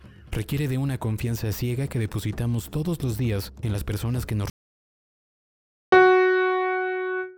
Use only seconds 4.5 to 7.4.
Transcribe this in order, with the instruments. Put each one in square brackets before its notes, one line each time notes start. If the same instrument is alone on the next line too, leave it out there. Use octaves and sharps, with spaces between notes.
[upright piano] F#4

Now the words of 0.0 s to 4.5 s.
requiere de una confianza ciega que depositamos todos los días en las personas que nos